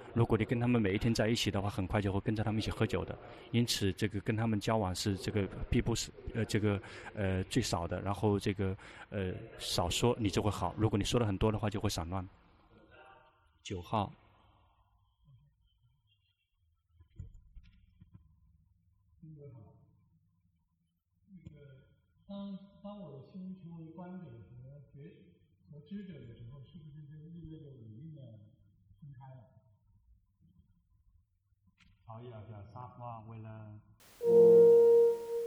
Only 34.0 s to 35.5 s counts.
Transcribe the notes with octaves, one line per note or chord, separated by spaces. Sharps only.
A2 F3 A#4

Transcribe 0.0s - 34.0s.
如果你跟他们每一天在一起的话，很快就会跟着他们一起喝酒的。因此，这个跟他们交往是这个必不是呃这个呃最少的。然后这个呃少说你就会好。如果你说的很多的话，就会散乱。九号。当当我的心成为观点和觉和知者的时候，是不是？เขาอยากจะทราบว่าเวลา